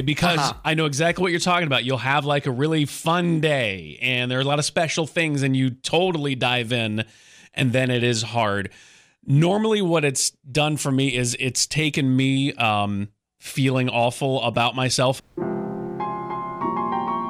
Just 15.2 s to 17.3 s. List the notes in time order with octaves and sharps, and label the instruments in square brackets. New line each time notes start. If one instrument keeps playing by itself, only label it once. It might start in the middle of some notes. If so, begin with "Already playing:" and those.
[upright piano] C#2 C3 F3
G#5 C6
G#5 C6
C2 A#2 F3 A#5 C#6
G#5 C6
G5 A#5
A#5 C#6